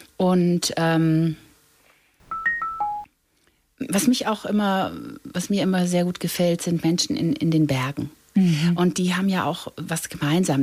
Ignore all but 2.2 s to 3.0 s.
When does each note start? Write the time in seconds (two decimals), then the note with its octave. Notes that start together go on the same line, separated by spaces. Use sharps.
2.31 E6
2.46 A#6
2.62 E6
2.80 G#5